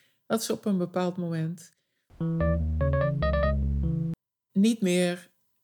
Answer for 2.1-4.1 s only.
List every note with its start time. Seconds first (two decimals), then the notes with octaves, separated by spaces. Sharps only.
2.21 E3
2.41 D#2 D5
2.60 D#2
2.81 C#3 C#5
2.93 C#5
3.01 E3 D5
3.22 C#2 D#5
3.33 D5
3.43 C#2 D#5
3.63 C#3
3.83 E3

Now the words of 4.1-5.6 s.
niet meer